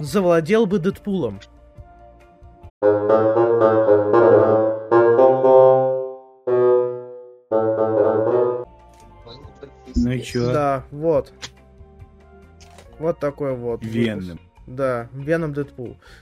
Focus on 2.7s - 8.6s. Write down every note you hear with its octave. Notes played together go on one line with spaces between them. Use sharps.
G#2
A2
A#2
A2
G#2
A#2
A2
G#2
A2
A#2
C3
C3
B2
A2
A2
G#2
A2
A#2
B2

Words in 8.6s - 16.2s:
Ну и чё? Да, вот. Вот такой вот. Веном. Да, Веном Дэдпул.